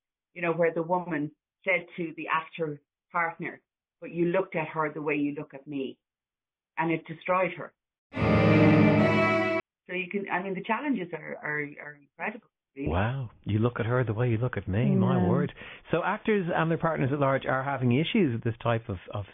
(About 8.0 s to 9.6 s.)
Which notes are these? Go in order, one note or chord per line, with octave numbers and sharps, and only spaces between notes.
D#2 A2 D#3 F3 G#3 D4
E4 F#4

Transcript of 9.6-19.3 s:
so you can, I mean, the challenges are, are, are incredible. Really. Wow. You look at her the way you look at me, yeah. my word. So actors and their partners at large are having issues with this type of, of